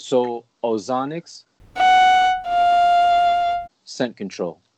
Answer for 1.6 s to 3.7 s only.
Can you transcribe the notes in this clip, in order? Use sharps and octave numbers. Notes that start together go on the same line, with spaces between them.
F#5
F5